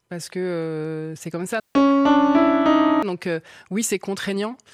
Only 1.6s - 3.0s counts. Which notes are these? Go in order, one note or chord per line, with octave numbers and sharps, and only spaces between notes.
C#4
D4
E4
D#4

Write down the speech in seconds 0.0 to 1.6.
parce que euh, c'est comme ça.